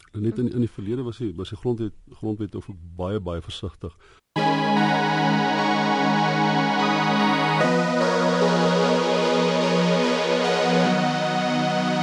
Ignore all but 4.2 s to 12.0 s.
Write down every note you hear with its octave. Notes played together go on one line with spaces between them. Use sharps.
D#3 G#3 C#4 G#5 B5
F#5 A#5
G#5 B5
A#5 C#6
B5 D#6
A#5 C#6
F3 B3 B4 D#5
A#4 C#5
G#4 B4
A#4 C#5
G#4 B4
A#4 C#5
B4 D#5
D#5 F#5
D#3 F#3 B3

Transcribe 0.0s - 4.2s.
Net in in die verlede was hy was die grondwet grondwet ook baie baie versigtig